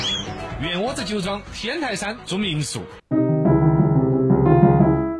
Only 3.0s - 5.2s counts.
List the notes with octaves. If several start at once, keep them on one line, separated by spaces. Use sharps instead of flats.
C3 D#4
D#3
C#2 E4
D#3
C#2
C3
C3
C#2
D#3 F4
C#2
C#2 E4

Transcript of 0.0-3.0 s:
院窝子酒庄天台山住民宿，